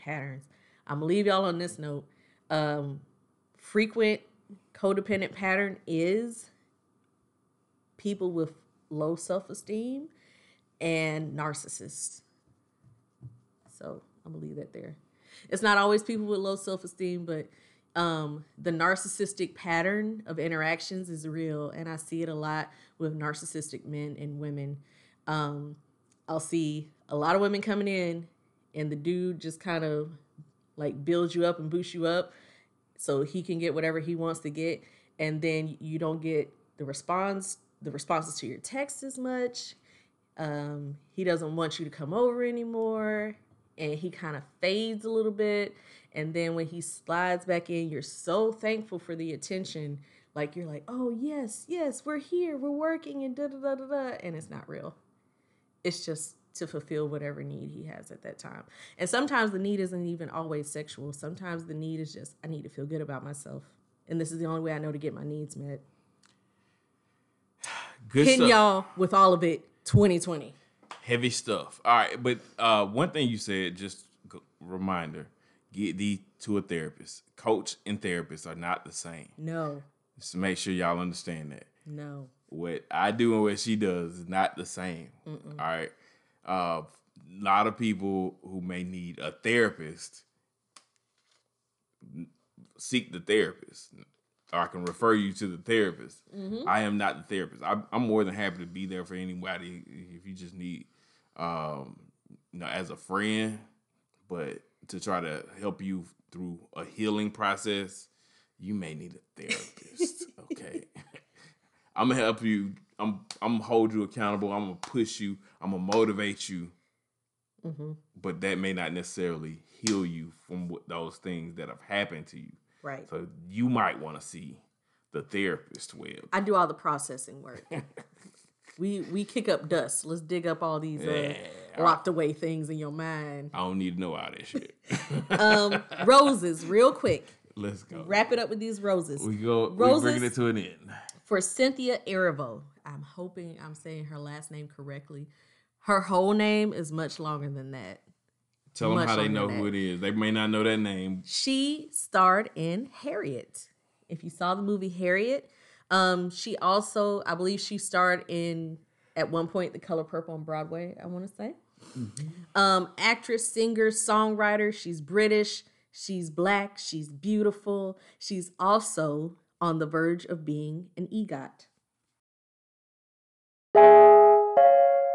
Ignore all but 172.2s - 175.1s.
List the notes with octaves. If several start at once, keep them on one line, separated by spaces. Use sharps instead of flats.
G#4 E5 G#5
C#5 F5